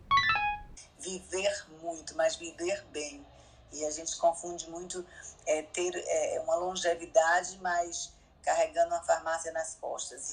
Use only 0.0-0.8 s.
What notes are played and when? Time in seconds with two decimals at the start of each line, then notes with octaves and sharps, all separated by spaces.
0.11 C#6
0.17 B6
0.23 A6
0.29 E6
0.35 G#5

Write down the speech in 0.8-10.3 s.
viver muito, mas viver bem. E a gente confunde muito é, ter é, uma longevidade, mas carregando uma farmácia nas costas.